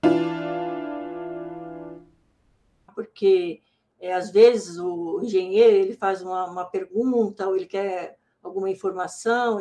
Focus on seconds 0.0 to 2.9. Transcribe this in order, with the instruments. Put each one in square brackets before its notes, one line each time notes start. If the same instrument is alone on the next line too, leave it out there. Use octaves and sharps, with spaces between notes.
[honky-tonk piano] E3 D4 F4